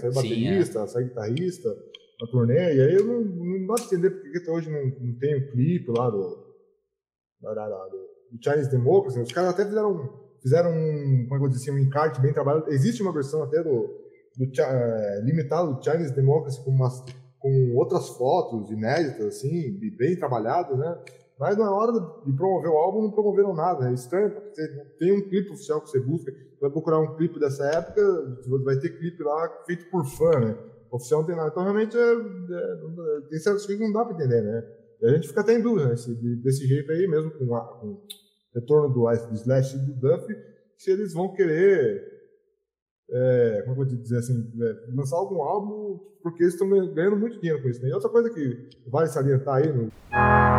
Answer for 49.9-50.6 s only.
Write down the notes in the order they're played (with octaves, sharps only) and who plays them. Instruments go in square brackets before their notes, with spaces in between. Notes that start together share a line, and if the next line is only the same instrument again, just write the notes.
[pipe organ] E2 B2 G#3 G#5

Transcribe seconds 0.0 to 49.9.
saiu baterista, Sim, é. saiu guitarrista. na turnê, e aí eu não, não pra entender porque até hoje não, não tem um clipe lá do, da, da, da, do Chinese Democracy. Os caras até fizeram, fizeram um, como é que eu dizer assim, um encarte bem trabalhado. Existe uma versão até do, do é, limitado do Chinese Democracy com, umas, com outras fotos inéditas, assim, bem trabalhadas, né? Mas na hora de promover o álbum, não promoveram nada. É estranho, porque tem um clipe oficial que você busca, vai procurar um clipe dessa época, vai ter clipe lá feito por fã, né? Oficial não tem nada. Então, realmente, é, é, tem certas coisas que não dá para entender, né? E a gente fica até em dúvida, né? Se, desse jeito aí, mesmo com, a, com o retorno do, do Slash e do Duff, se eles vão querer é, como eu vou dizer assim, é, lançar algum álbum, porque eles estão ganhando muito dinheiro com isso. Né? E outra coisa que vale salientar aí,